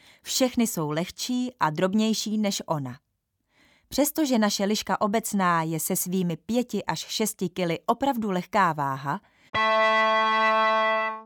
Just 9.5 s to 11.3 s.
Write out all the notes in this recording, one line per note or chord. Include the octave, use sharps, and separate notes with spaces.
A3 E5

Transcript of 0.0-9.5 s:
Všechny jsou lehčí a drobnější než ona. Přestože naše liška obecná je se svými pěti až šesti kily opravdu lehká váha,